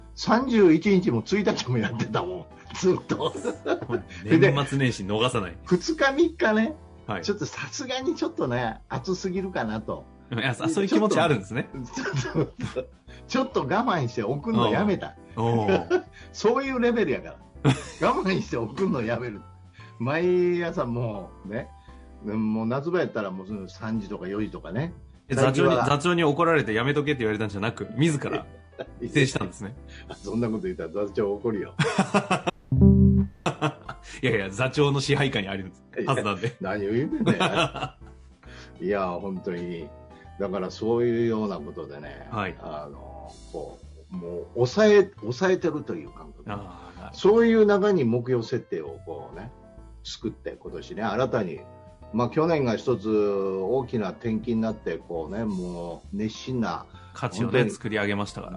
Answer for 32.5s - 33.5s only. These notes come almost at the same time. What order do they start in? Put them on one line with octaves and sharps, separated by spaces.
C3 E2 G3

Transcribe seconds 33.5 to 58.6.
いやいや、座長の支配下にあるはずなんで。何を言うてんねん。いや、本当に。だからそういうようなことでね、はいあの、こう、もう抑え、抑えてるという感覚。そういう中に目標設定をこうね、作って今年ね、新たに、まあ去年が一つ大きな転機になって、こうね、もう熱心な価値をね、作り上げましたから。